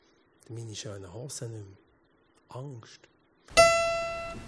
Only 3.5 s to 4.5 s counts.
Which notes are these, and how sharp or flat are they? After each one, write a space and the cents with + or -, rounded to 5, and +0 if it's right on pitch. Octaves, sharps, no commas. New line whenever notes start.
E5 +30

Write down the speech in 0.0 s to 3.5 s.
Meine schönen Hosen nicht mehr. Angst.